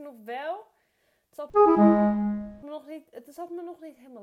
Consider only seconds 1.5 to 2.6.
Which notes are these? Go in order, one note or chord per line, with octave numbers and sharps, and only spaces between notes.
G#4
E4
G#3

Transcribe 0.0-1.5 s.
nog wel, het zat